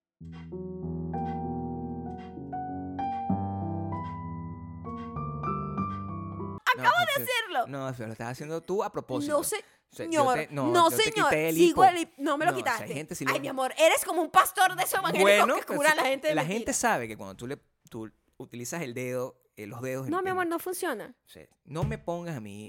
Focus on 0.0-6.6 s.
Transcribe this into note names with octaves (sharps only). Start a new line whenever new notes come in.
E2
F#3
E2
A#3 G5
B2
A#3
F#3 F#5
C#3
F#5
F#2
A#3 G5
G2
E3
E2 B5
E2
E2
A#3 C#6
D2 D6
D6
G3 E6
G2 D6
E3 C#6
C#6
G3 B5